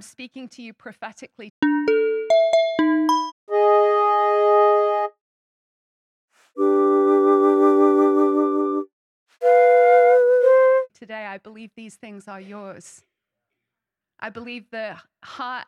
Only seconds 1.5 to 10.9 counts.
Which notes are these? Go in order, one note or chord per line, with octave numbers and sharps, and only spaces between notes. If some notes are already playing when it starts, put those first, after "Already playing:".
D4
A4
E5
E5
D#4
B5
G#4 D#5
D4 G4 B4 D6
B4 F5
C5